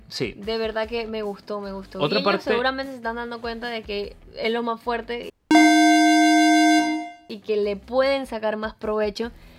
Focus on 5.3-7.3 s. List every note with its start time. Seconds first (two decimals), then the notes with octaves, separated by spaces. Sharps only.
5.51 D#4 F5